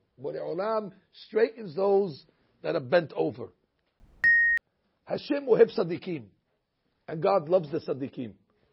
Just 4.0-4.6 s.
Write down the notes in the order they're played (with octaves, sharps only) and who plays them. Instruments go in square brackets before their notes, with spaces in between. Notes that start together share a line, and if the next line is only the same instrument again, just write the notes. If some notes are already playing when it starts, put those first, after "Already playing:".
[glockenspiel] A#6